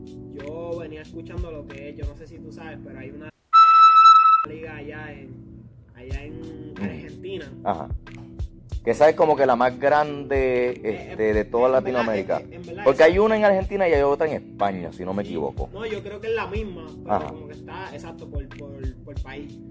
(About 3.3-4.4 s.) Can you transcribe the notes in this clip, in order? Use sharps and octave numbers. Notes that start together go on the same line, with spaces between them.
E6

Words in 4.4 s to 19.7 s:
liga allá en, allá en Argentina. Ajá. Que esa es como que la más grande este, de toda Latinoamérica. Verdad, en, en Porque hay una en Argentina y hay otra en España, si no me equivoco. No, yo creo que es la misma, pero Ajá. como que está exacto por, por, por país.